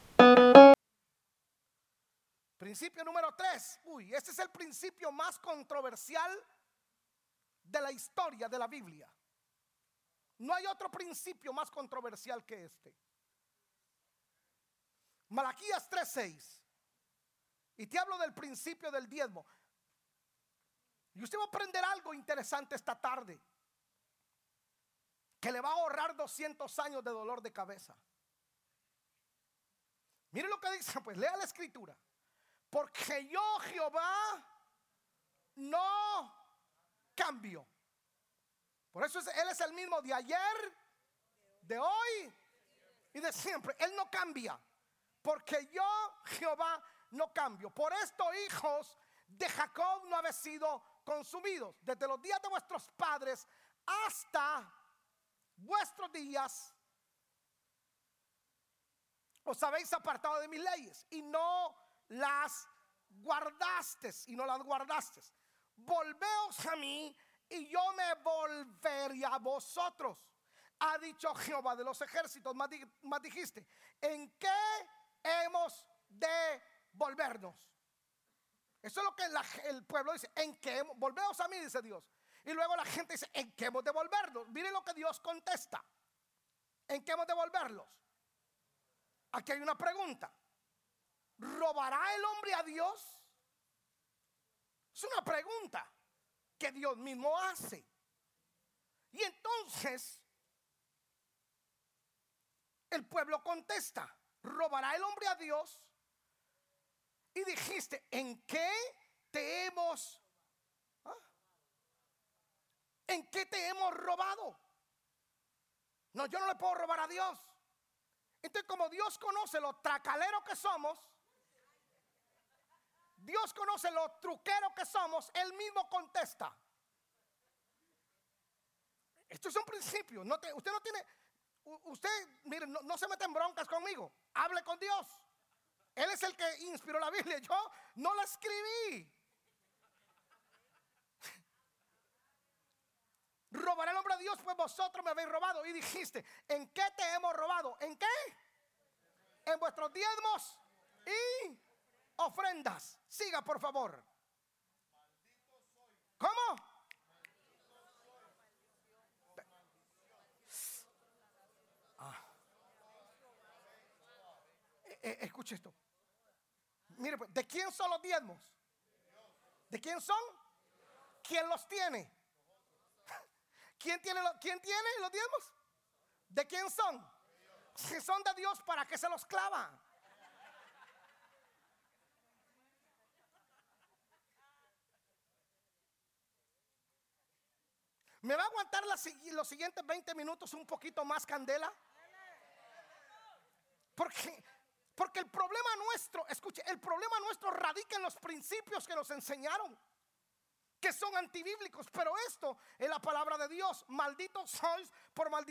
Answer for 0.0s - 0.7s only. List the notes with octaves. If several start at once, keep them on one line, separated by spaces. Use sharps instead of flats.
B3
B3
C#4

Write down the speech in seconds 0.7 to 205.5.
Principio número tres. Uy, este es el principio más controversial de la historia de la Biblia. No hay otro principio más controversial que este. Malaquías 3:6. Y te hablo del principio del diezmo. Y usted va a aprender algo interesante esta tarde. Que le va a ahorrar 200 años de dolor de cabeza. Mire lo que dice, pues lea la escritura. Porque yo, Jehová, no cambio. Por eso Él es el mismo de ayer, de hoy y de siempre. Él no cambia. Porque yo, Jehová, no cambio. Por esto, hijos de Jacob, no habéis sido consumidos. Desde los días de vuestros padres hasta vuestros días, os habéis apartado de mis leyes y no las guardaste y no las guardaste. Volveos a mí y yo me volveré a vosotros. Ha dicho Jehová de los ejércitos, más, dijiste, ¿en qué hemos de volvernos? Eso es lo que el pueblo dice, ¿en qué volveos a mí? Dice Dios. Y luego la gente dice, ¿en qué hemos de volvernos? Mire lo que Dios contesta. ¿En qué hemos de volverlos? Aquí hay una pregunta. ¿Robará el hombre a Dios? Es una pregunta que Dios mismo hace. Y entonces el pueblo contesta, ¿robará el hombre a Dios? Y dijiste, ¿en qué te hemos... ¿Ah? ¿En qué te hemos robado? No, yo no le puedo robar a Dios. Entonces, como Dios conoce lo tracalero que somos, Dios conoce lo truquero que somos, Él mismo contesta. Esto es un principio. No usted no tiene, usted, mire, no, se mete en broncas conmigo. Hable con Dios. Él es el que inspiró la Biblia. Yo no la escribí. Robaré el nombre de Dios, pues vosotros me habéis robado. Y dijiste, ¿en qué te hemos robado? ¿En qué? En vuestros diezmos y ofrendas. Siga, por favor. ¿Cómo? Ah. Eh, eh, escuche esto. Mire, pues, ¿de quién son los diezmos? ¿De quién son? ¿Quién los tiene? ¿Quién tiene, ¿Quién tiene los diezmos? ¿De quién son? Si son de Dios, ¿para qué se los clavan? ¿Me va a aguantar los siguientes 20 minutos un poquito más candela? Porque, porque el problema nuestro, escuche, el problema nuestro radica en los principios que nos enseñaron, que son antibíblicos. Pero esto es la palabra de Dios. Malditos sois por